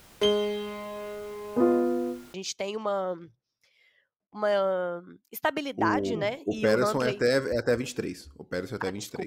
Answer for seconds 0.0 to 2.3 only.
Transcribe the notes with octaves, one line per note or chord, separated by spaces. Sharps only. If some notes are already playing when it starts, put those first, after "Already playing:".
G#3 G7
B3 F4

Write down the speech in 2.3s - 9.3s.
gente tem uma uma estabilidade, o, né? O e Patterson é, até, é até 23. O Patterson é até ah, 23.